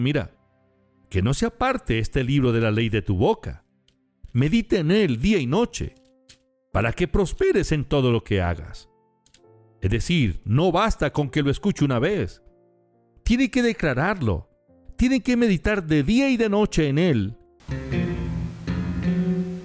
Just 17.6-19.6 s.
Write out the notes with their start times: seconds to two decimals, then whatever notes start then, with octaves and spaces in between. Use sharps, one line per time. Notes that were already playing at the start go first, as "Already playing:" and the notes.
17.68 C#2 C3
17.91 E2 A#2 F3
18.03 A#1 E2
18.67 D1 B1 F2
19.04 F3 F#3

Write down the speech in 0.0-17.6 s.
mira, que no se aparte este libro de la ley de tu boca. Medite en él día y noche, para que prosperes en todo lo que hagas. Es decir, no basta con que lo escuche una vez. Tiene que declararlo. Tiene que meditar de día y de noche en él.